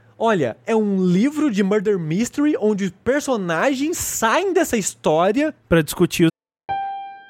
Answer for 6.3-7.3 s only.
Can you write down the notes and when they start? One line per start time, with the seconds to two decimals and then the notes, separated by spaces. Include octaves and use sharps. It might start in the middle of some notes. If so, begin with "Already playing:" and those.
6.69 G5